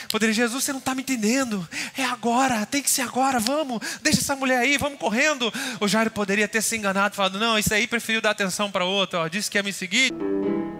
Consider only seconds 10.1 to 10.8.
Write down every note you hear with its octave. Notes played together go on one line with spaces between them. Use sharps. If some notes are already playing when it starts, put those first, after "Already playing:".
Already playing: E3 A#3
G2
E3 G#3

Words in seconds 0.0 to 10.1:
poderia, Jesus, você não está me entendendo, é agora, tem que ser agora, vamos, deixa essa mulher aí, vamos correndo. O Jairo poderia ter se enganado, falando, não, isso aí preferiu dar atenção para outra, disse que ia me seguir,